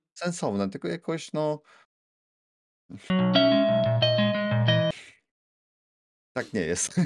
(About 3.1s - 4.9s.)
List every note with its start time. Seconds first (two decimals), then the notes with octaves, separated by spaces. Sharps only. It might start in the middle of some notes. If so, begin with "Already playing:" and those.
Already playing: F#3
3.19 B1
3.35 C#4 E5
3.52 G#3
3.69 B1
3.86 A#2
4.02 A#2 D#5
4.18 G#3
4.35 G#3
4.51 A#2
4.68 E3 D#5